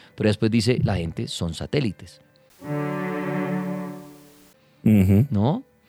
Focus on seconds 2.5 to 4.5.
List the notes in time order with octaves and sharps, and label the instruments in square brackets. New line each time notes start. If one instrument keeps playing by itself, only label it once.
[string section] D3 F#3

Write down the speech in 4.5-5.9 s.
¿no?